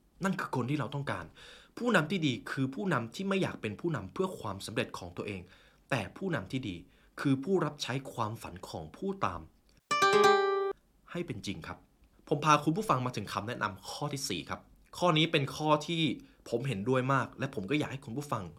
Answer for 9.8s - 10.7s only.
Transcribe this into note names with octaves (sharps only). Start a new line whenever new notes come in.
D5
G4
G#3
G4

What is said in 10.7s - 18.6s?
ให้เป็นจริงครับ ผมพาคุณผู้ฟังมาถึงคำแนะนำข้อที่4ครับ ข้อนี้เป็นข้อที่ผมเห็นด้วยมาก และผมก็อยากให้คุณผู้ฟัง